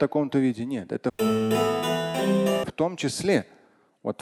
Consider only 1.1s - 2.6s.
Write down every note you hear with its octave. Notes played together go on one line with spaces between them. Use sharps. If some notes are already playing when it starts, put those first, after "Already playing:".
A2 A4
E3 B3 A4
E3 B4
G3 C4 C5
E3 D5